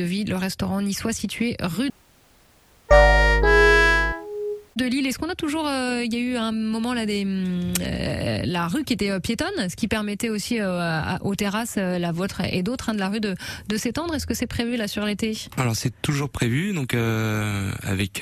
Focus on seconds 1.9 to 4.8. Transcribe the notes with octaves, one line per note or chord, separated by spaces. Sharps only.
G#1 A#4 D5 F#5
E4 G#4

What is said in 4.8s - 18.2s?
de Lille. Est-ce qu'on a toujours, euh, il y a eu un moment là des, hum, euh, la rue qui était euh, piétonne, ce qui permettait aussi aux terrasses, la vôtre et d'autres, hein, de la rue de, de s'étendre? Est-ce que c'est prévu là sur l'été? Alors c'est toujours prévu, donc avec